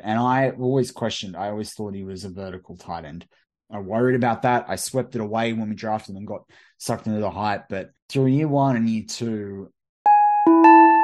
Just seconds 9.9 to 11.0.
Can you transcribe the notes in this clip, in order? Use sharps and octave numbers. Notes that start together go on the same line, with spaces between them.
G#5
E4
A5